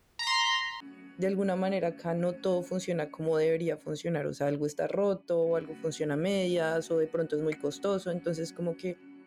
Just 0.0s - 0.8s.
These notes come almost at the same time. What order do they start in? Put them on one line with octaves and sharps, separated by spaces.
A#5 B6 C6